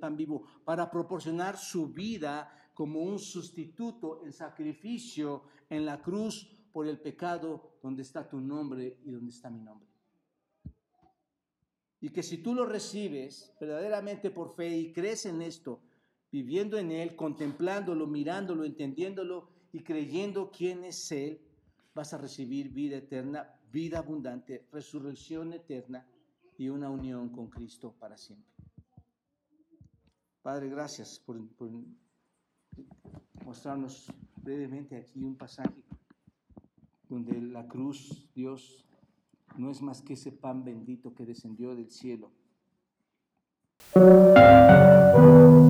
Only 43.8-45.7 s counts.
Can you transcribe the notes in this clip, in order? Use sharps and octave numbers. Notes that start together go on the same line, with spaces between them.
F#3 D5
D1 G#2 C4 F5
F#2 C#3 F#3 F#5
C3 D#3 B3 B4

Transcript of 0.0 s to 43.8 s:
pan vivo, para proporcionar su vida como un sustituto en sacrificio en la cruz por el pecado donde está tu nombre y donde está mi nombre. Y que si tú lo recibes verdaderamente por fe y crees en esto, viviendo en Él, contemplándolo, mirándolo, entendiéndolo y creyendo quién es Él, vas a recibir vida eterna, vida abundante, resurrección eterna y una unión con Cristo para siempre. Padre, gracias por, mostrarnos brevemente aquí un pasaje donde la cruz, Dios, no es más que ese pan bendito que descendió del cielo